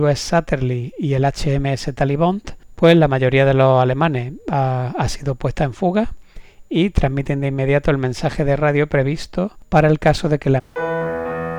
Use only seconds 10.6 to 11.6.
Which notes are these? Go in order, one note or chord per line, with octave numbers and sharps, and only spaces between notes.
E3 B4
E2
E2